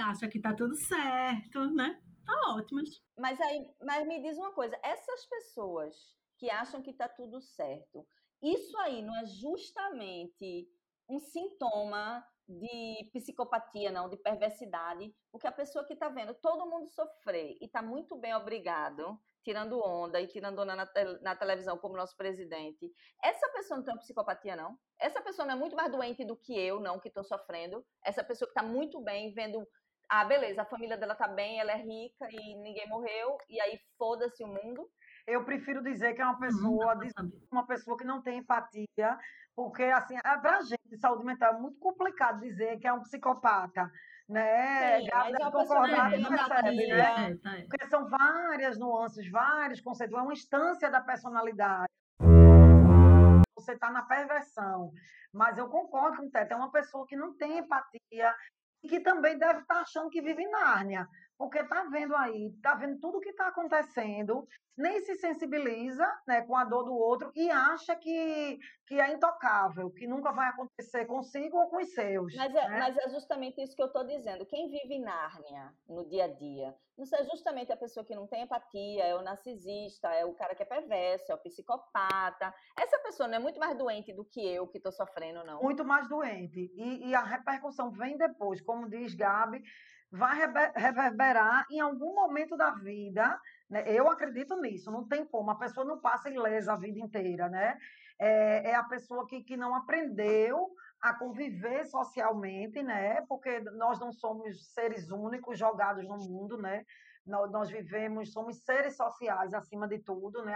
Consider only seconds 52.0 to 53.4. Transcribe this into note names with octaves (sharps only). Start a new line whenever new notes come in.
E2
F2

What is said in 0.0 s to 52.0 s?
acha que tá tudo certo, né? Tá ótimas. Mas aí, mas me diz uma coisa, essas pessoas que acham que tá tudo certo, isso aí não é justamente um sintoma de psicopatia, não, de perversidade, porque a pessoa que está vendo todo mundo sofrer e está muito bem obrigado, tirando onda e tirando onda na, te na, televisão, como nosso presidente, essa pessoa não tem uma psicopatia, não? Essa pessoa não é muito mais doente do que eu, não, que estou sofrendo? Essa pessoa que está muito bem vendo. Ah, beleza, a família dela está bem, ela é rica e ninguém morreu, e aí foda-se o mundo. Eu prefiro dizer que é uma pessoa, uma pessoa que não tem empatia, porque assim, é para a gente de saúde mental é muito complicado dizer que é um psicopata, né? Sim, mas é concordar que percebe, né? É, porque são várias nuances, vários conceitos, é uma instância da personalidade.